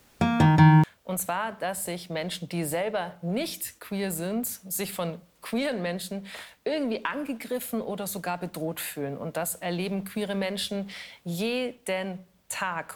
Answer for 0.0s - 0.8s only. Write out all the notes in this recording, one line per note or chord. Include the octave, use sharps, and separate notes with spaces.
A#3
D#3
D#3